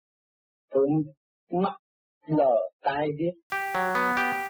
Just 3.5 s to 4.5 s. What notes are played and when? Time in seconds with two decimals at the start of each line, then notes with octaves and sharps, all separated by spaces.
3.52 G4
3.75 F#3
3.95 B3
4.17 G4